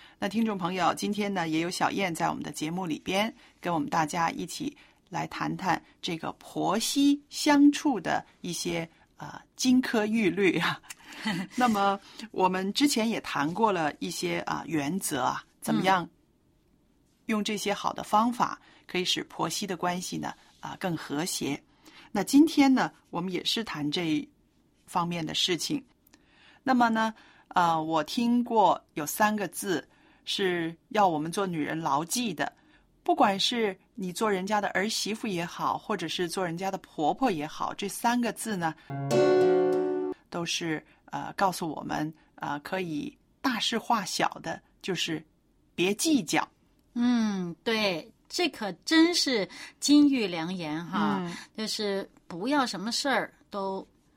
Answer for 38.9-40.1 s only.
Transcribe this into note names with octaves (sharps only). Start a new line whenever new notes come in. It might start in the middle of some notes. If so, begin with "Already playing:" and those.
Already playing: C#3
F3 D4 F#4
F3
G#2